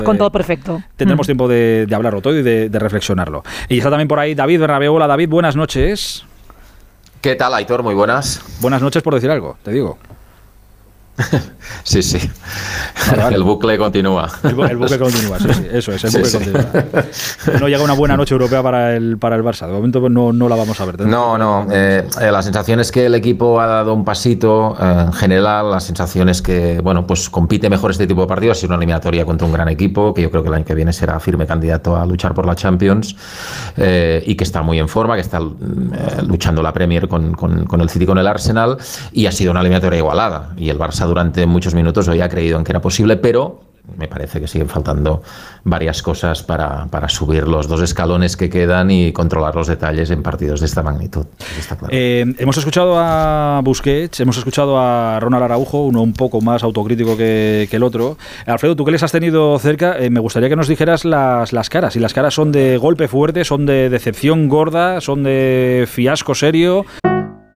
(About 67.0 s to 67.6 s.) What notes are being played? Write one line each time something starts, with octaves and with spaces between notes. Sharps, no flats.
G#1 F#4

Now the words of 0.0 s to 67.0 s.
Lo has contado perfecto. Tendremos mm. tiempo de, hablarlo todo y de, reflexionarlo. Y está también por ahí David Bernabeu. Hola, David, buenas noches. ¿Qué tal, Aitor? Muy buenas. Buenas noches por decir algo, te digo. sí, sí. El bucle continúa. El, bucle continúa, sí, sí. Eso es, el bucle continúa. No llega una buena noche europea para el, para el Barça. De momento pues, no, no la vamos a ver. No, no. Eh, eh, la sensación es que el equipo ha dado un pasito. Eh, en general, la sensación es que, bueno, pues compite mejor este tipo de partidos. Ha una eliminatoria contra un gran equipo, que yo creo que el año que viene será firme candidato a luchar por la Champions. y que está muy en forma, que está luchando la Premier con, con, con el City, con el Arsenal. Y ha sido una eliminatoria igualada. Y el Barça Durante muchos minutos hoy ha creído en que era posible, pero me parece que siguen faltando varias cosas para, para, subir los dos escalones que quedan y controlar los detalles en partidos de esta magnitud. Eh, hemos escuchado a Busquets, hemos escuchado a Ronald Araujo, uno un poco más autocrítico que, que el otro. Alfredo, tú que les has tenido cerca, eh, me gustaría que nos dijeras las, las caras. Y las caras son de golpe fuerte, son de decepción gorda, son de fiasco serio,